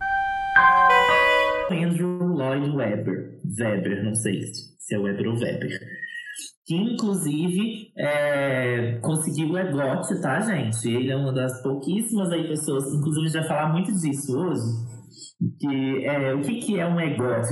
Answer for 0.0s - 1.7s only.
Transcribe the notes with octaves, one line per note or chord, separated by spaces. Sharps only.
G5
F#3 C6 G6
B4
D#4 C#5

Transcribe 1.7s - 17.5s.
Andrew Lloyd Webber. Webber, não sei se é Webber ou Weber que inclusive é, conseguiu o EGOT, tá, gente? Ele é uma das pouquíssimas aí pessoas, inclusive vai falar muito disso hoje, que é, o que, que é um EGOT?